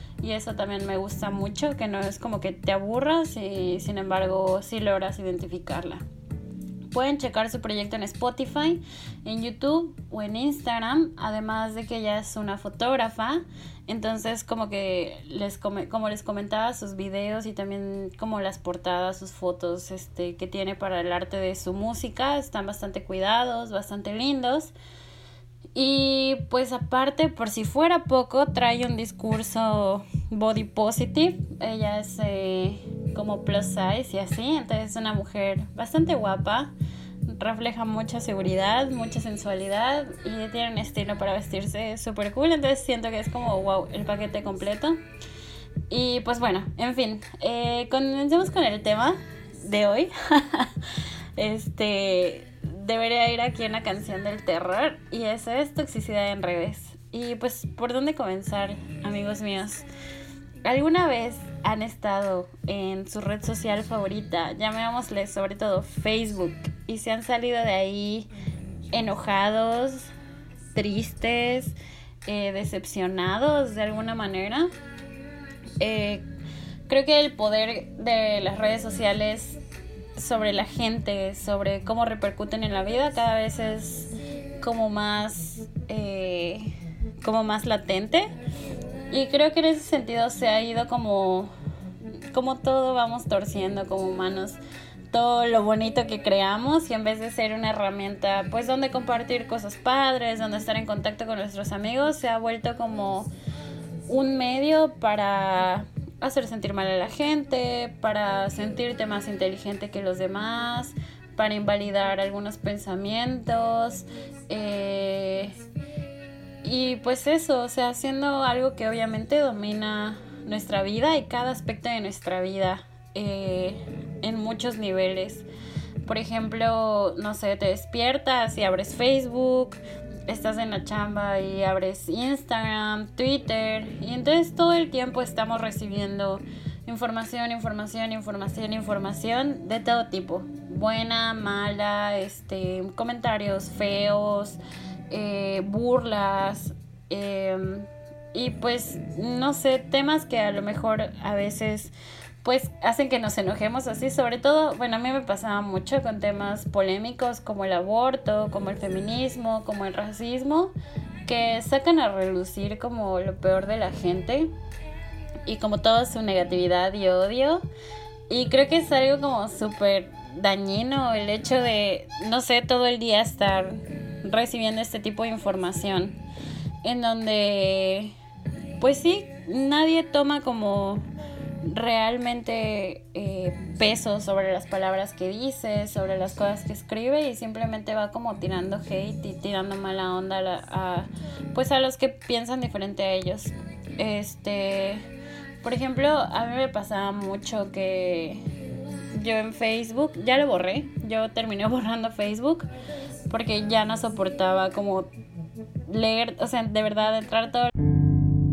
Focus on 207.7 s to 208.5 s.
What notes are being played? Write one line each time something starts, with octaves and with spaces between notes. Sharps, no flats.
G1 F2 D3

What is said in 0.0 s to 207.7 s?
y eso también me gusta mucho, que no es como que te aburras y sin embargo sí logras identificarla. Pueden checar su proyecto en Spotify, en YouTube o en Instagram, además de que ella es una fotógrafa. Entonces, como que les como les comentaba, sus videos y también como las portadas, sus fotos este, que tiene para el arte de su música están bastante cuidados, bastante lindos. Y pues aparte, por si fuera poco, trae un discurso body positive. Ella es eh, como plus size y así, entonces es una mujer bastante guapa. Refleja mucha seguridad, mucha sensualidad y tiene un estilo para vestirse súper cool. Entonces siento que es como wow, el paquete completo. Y pues bueno, en fin, eh, comencemos con el tema de hoy. este debería ir aquí una canción del terror y eso es toxicidad en redes. Y pues, ¿por dónde comenzar, amigos míos? ¿Alguna vez han estado en su red social favorita, llamémosle sobre todo Facebook, y se han salido de ahí enojados, tristes, eh, decepcionados de alguna manera? Eh, creo que el poder de las redes sociales sobre la gente, sobre cómo repercuten en la vida, cada vez es como más, eh, como más latente. Y creo que en ese sentido se ha ido como, como todo vamos torciendo como humanos todo lo bonito que creamos y en vez de ser una herramienta pues donde compartir cosas padres, donde estar en contacto con nuestros amigos, se ha vuelto como un medio para hacer sentir mal a la gente, para sentirte más inteligente que los demás, para invalidar algunos pensamientos. Eh, y pues eso, o sea, haciendo algo que obviamente domina nuestra vida y cada aspecto de nuestra vida eh, en muchos niveles. Por ejemplo, no sé, te despiertas y abres Facebook, estás en la chamba y abres Instagram, Twitter, y entonces todo el tiempo estamos recibiendo información, información, información, información de todo tipo, buena, mala, este, comentarios feos, eh, burlas, em, y pues no sé, temas que a lo mejor a veces pues hacen que nos enojemos así, sobre todo, bueno, a mí me pasaba mucho con temas polémicos como el aborto, como el feminismo, como el racismo, que sacan a relucir como lo peor de la gente. y como toda su negatividad y odio. Y creo que es algo como súper dañino el hecho de, no sé, todo el día estar recibiendo este tipo de información. En donde, pues sí, nadie toma como realmente eh, peso sobre las palabras que dice, sobre las cosas que escribe y simplemente va como tirando hate y tirando mala onda a, pues a los que piensan diferente a ellos. Este, por ejemplo, a mí me pasaba mucho que yo en Facebook, ya lo borré, yo terminé borrando Facebook porque ya no soportaba como leer, o sea, de verdad entrar todos